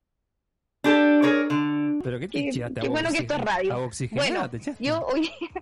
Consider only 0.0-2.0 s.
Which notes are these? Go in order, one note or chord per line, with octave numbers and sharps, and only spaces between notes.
D4 G4 A4
G#4 A#4 C#5 D5
D3